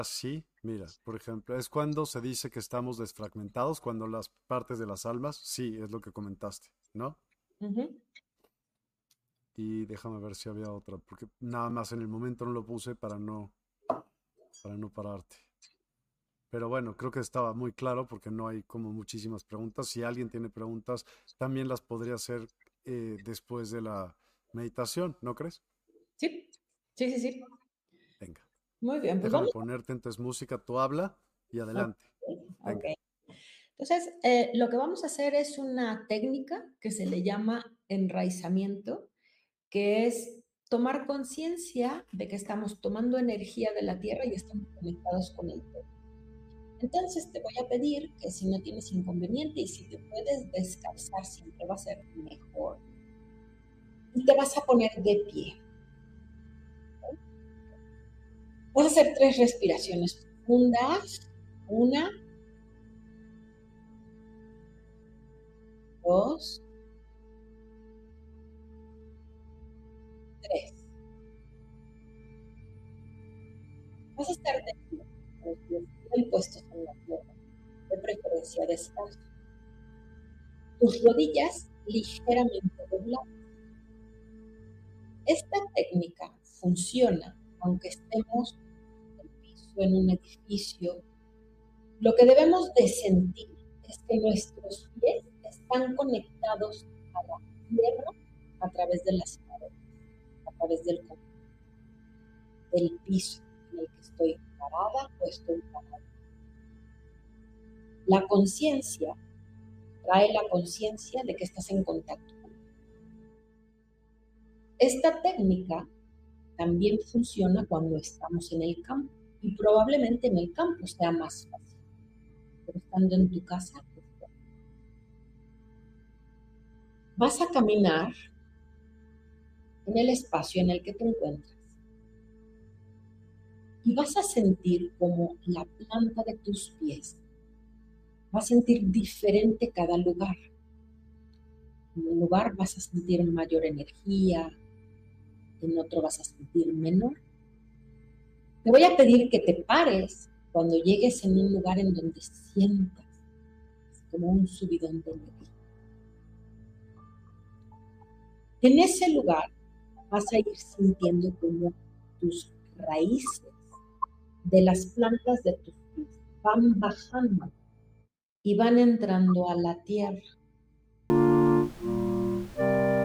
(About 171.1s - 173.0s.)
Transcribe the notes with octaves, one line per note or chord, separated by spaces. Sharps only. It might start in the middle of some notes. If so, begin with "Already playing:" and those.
Already playing: D3 A#3 D4 F4
A#2 G3 A#3 F4
C3 G3 C4 A#4 D5